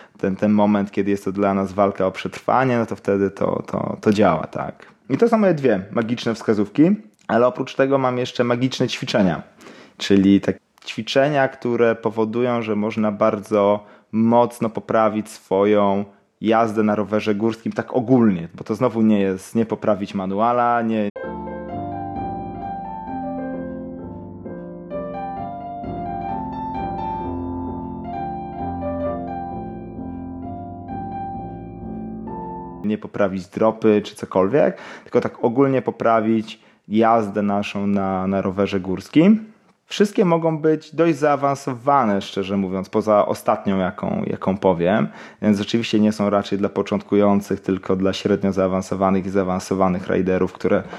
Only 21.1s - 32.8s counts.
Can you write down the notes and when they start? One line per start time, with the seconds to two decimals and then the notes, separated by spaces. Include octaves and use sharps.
21.16 C5
21.23 D2 D3 F3 A4
21.47 C5
21.69 G1 G2 D3 F3 F5
21.92 G5
22.15 A1 G2 F3 G5
22.55 F5
22.61 G1 G2 F3 G5
22.84 A5
23.07 F1 F2 C3 G5
23.22 D5
23.38 C5
23.53 D2 C3 F3 C5
23.99 G1 G2 F3 A4
24.45 G1 G2 F3 C5
24.90 C2 C3 F3 D5
25.14 G5
25.36 G1 G2 D3 F5
25.60 F5
25.83 A1 G2 D3 F3 F5
25.97 F5
26.06 G5
26.21 G5
26.28 D2 C3 F3 A5
26.52 A5
26.74 A1 G2 F3 G5
26.98 A5
27.20 F1 F2 F3
27.66 D2 C3 F3
28.04 F5
28.13 D2 D3 F3 G5
28.53 F5
28.58 F1 F2 C3 G5
28.81 D5
29.00 D5
29.05 C2 C3 F3 F5
29.27 G5
29.51 A1 A2 F3
29.96 F1 F2 F3
30.42 G1 G2 F3 F5
30.88 A1 G2 D3 F3 G5
31.12 G5
31.34 A1 A2 F3
31.81 A1 A2 F3
32.26 C2 C3 F3 A5
32.42 A5